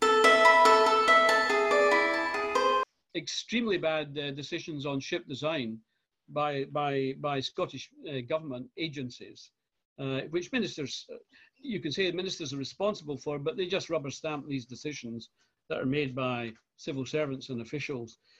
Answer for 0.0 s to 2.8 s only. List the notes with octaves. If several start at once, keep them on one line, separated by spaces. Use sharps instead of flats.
A4
E5
B5
A4
A4
E5
A5
G#4
D5
E4
A5
G#4
C5